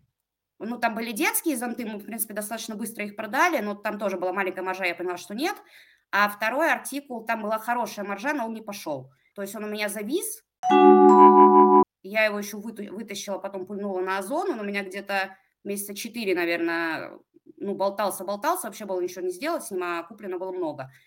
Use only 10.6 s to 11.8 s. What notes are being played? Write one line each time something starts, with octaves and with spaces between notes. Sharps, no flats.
F#5
G#3 D4 F#4 G#5
B5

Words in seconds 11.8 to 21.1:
я его еще вытащила, потом пульнула на озон, он у меня где-то месяца четыре, наверное, ну, болтался, болтался, вообще было ничего не сделать с ним, а куплено было много.